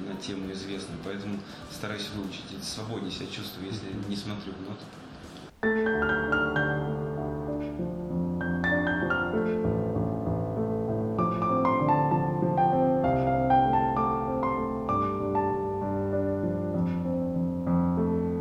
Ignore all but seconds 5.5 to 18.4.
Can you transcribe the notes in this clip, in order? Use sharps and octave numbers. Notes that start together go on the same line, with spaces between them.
A3 A6
G6
D2
F6
G6
D3
F6
D3 G6
A3
D2
D4
F3
F2
F2 G6
A6
D4
G6
F3
F6
A3
A1
A1
A1
A3
A2
F3 D6
D6
C4
C6
D3
A5
F3 A5
F3
G5
C4
C2 F5
F5
C4
G5
A3
A5
A3 D6
C4
C6
A3
G2 D6
G2
A5
G2
G2
D4
F3
F2
C4
F2
F2
A3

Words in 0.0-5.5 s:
на тему известную, поэтому стараюсь выучить. Это свободнее себя чувствую, если не смотрю в ноты.